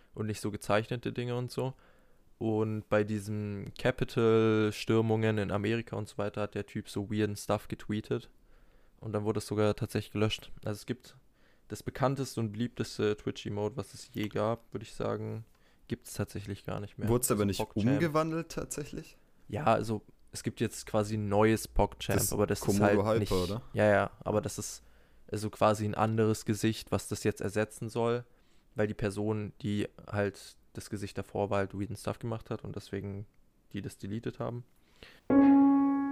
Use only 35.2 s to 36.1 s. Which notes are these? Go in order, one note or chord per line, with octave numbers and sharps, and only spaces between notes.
C#4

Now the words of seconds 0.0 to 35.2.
Und nicht so gezeichnete Dinge und so. Und bei diesen Capital-Stürmungen in Amerika und so weiter hat der Typ so weirden Stuff getweetet. und dann wurde es sogar tatsächlich gelöscht. Also es gibt das bekannteste und beliebteste Twitch-Emote, was es je gab, würde ich sagen, gibt es tatsächlich gar nicht mehr. Wurde es aber Also nicht umgewandelt tatsächlich? Ja, also es gibt jetzt quasi ein neues PogChamp, Das aber das Komodo ist halt Hyper, nicht, oder? Ja, ja, aber das ist also quasi ein anderes Gesicht, was das jetzt ersetzen soll, weil die Person, die halt das Gesicht davor war, halt weirden Stuff gemacht hat und deswegen die das deleted haben.